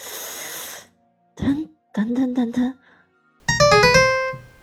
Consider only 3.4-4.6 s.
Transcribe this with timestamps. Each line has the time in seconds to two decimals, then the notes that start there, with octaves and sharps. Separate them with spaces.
3.49 A#5
3.60 D5
3.72 G#4
3.83 B4
3.94 C5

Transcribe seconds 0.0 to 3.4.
等等等等等。